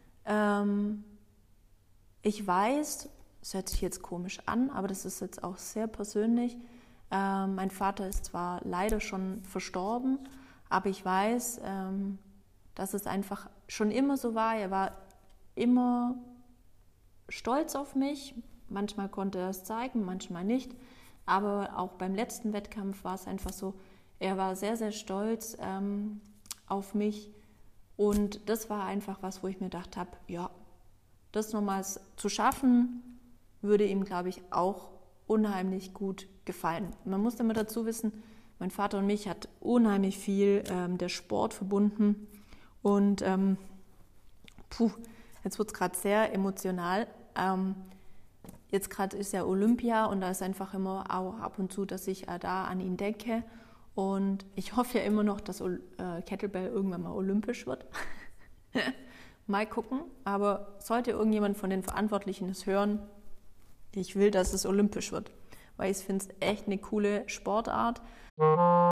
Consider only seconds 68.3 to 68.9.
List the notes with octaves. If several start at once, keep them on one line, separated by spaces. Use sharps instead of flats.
D#3
F3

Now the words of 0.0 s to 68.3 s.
Ähm, ich weiß, das hört sich jetzt komisch an, aber das ist jetzt auch sehr persönlich. Ähm, mein Vater ist zwar leider schon verstorben, aber ich weiß, ähm, dass es einfach schon immer so war. Er war immer stolz auf mich. Manchmal konnte er es zeigen, manchmal nicht. Aber auch beim letzten Wettkampf war es einfach so, er war sehr, sehr stolz ähm, auf mich. Und das war einfach was, wo ich mir gedacht habe, ja, das nochmals zu schaffen, würde ihm, glaube ich, auch unheimlich gut gefallen. Man muss immer dazu wissen, mein Vater und mich hat unheimlich viel ähm, der Sport verbunden. Und ähm, puh, jetzt wird es gerade sehr emotional. Ähm, jetzt gerade ist ja Olympia und da ist einfach immer auch ab und zu, dass ich äh, da an ihn denke. Und ich hoffe ja immer noch, dass äh, Kettlebell irgendwann mal olympisch wird. mal gucken. Aber sollte irgendjemand von den Verantwortlichen es hören, ich will, dass es olympisch wird. Weil ich finde es echt eine coole Sportart.